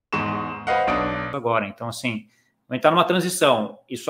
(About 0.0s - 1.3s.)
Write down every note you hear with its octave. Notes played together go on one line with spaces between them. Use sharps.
E2 G#2 G#3 C#6 E7
B4 C5 D#5 F5 F#5
B1 D4 D#6 D7